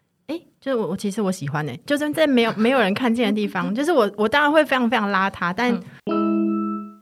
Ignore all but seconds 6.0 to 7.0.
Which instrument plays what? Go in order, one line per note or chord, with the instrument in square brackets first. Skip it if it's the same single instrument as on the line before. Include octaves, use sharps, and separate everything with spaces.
[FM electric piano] G#3 E4 E6